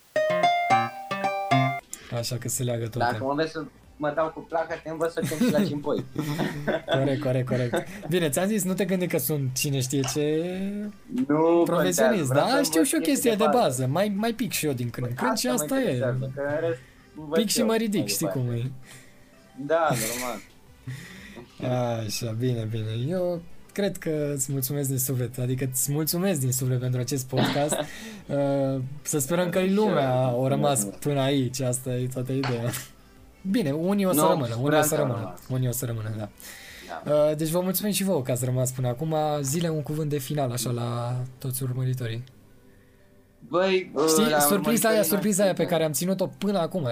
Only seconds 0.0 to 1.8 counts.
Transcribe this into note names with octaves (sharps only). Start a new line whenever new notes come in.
D#5
F3
F5
A#2 G5
G3
G5
C3 F5